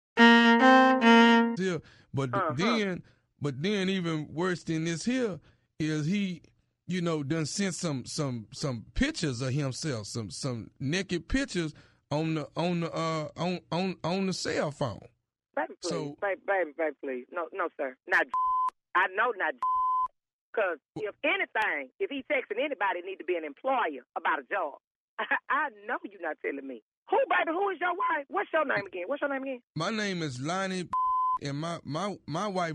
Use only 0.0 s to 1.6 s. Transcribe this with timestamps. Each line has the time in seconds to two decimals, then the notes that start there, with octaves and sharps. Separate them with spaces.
0.18 A#3
0.61 C4
1.03 A#3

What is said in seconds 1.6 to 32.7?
here. But Uh-huh. then, but then even worse than this here is he, you know, done sent some some some pictures of himself, some some naked pictures on the on the uh on on on the cell phone. Baby, please. So- baby, baby, baby, please. No, no, sir. Not. I know not. Because if anything, if he texting anybody, it need to be an employer about a job. I know you're not telling me. Who, baby? Who is your wife? What's your name again? What's your name again? My name is Lonnie, and my my my wife